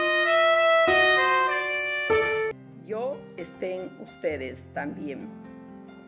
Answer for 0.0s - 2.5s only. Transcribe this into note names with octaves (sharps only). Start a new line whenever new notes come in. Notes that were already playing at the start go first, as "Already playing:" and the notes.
Already playing: F4 D#5
E5
E5
F#4 D#5
C5
D5
A4 D5